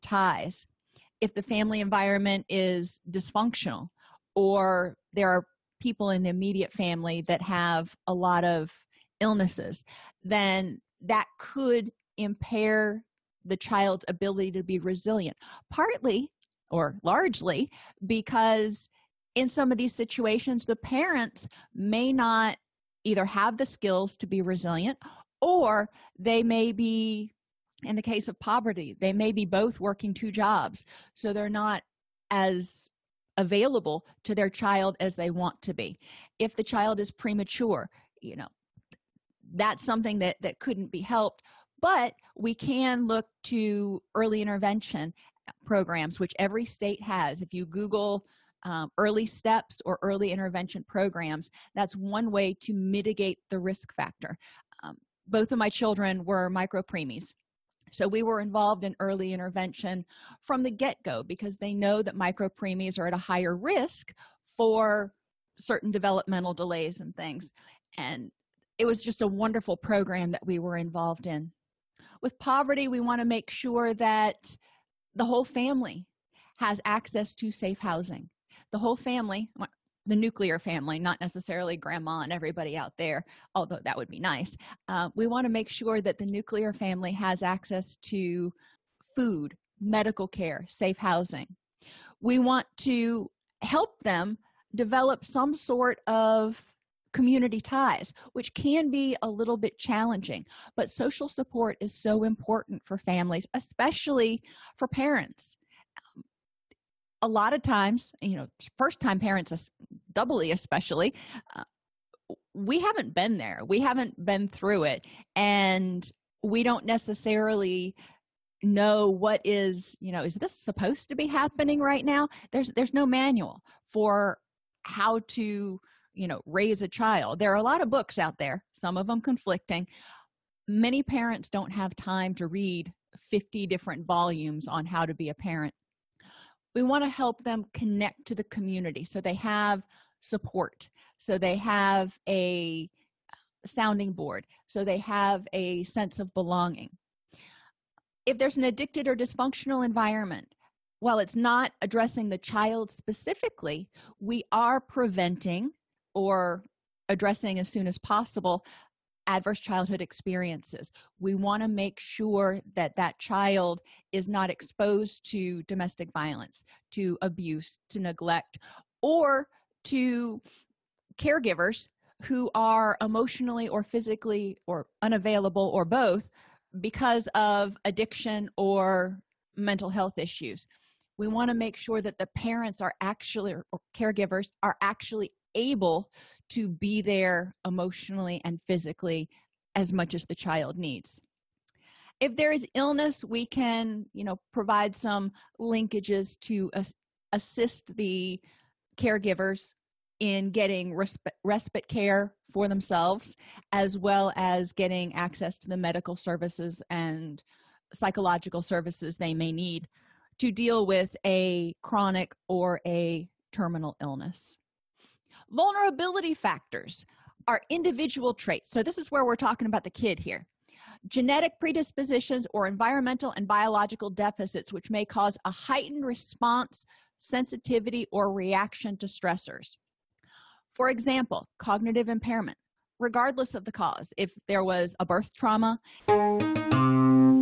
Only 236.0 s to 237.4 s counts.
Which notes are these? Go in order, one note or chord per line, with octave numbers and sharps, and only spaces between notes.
G#3
D#4
D#4
C3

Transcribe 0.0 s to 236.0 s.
ties if the family environment is dysfunctional or there are people in the immediate family that have a lot of illnesses then that could impair the child's ability to be resilient partly or largely because in some of these situations the parents may not either have the skills to be resilient or they may be in the case of poverty they may be both working two jobs. So they're not as available to their child as they want to be. If the child is premature you know that's something that that couldn't be helped. But we can look to early intervention programs which every state has. If you google um, early steps or early intervention programs that's one way to mitigate the risk factor. Um, both of my children were micro preemies so we were involved in early intervention from the get-go because they know that micro preemies are at a higher risk for certain developmental delays and things. And it was just a wonderful program that we were involved in. With poverty we want to make sure that the whole family has access to safe housing. The whole family the nuclear family not necessarily grandma and everybody out there although that would be nice uh, we want to make sure that the nuclear family has access to food medical care safe housing we want to help them develop some sort of community ties, which can be a little bit challenging. But social support is so important for families, especially for parents. A lot of times, you know, first time parents, doubly especially, uh, we haven't been there. We haven't been through it. And we don't necessarily know what is you know is this supposed to be happening right now there's there's no manual for how to you know raise a child there are a lot of books out there some of them conflicting many parents don't have time to read 50 different volumes on how to be a parent we want to help them connect to the community. So they have support. So they have a sounding board. So they have a sense of belonging. If there's an addicted or dysfunctional environment while it's not addressing the child specifically we are preventing or addressing as soon as possible adverse childhood experiences. We want to make sure that that child is not exposed to domestic violence to abuse to neglect or to caregivers who are emotionally or physically or unavailable or both because of addiction or mental health issues. We want to make sure that the parents are actually or caregivers are actually able to be there emotionally and physically as much as the child needs. If there is illness we can you know provide some linkages to assist the caregivers in getting respite, respite care for themselves as well as getting access to the medical services and psychological services they may need to deal with a chronic or a terminal illness vulnerability factors are individual traits. So this is where we're talking about the kid here. Genetic predispositions or environmental and biological deficits which may cause a heightened response sensitivity or reaction to stressors. For example cognitive impairment. Regardless of the cause if there was a birth trauma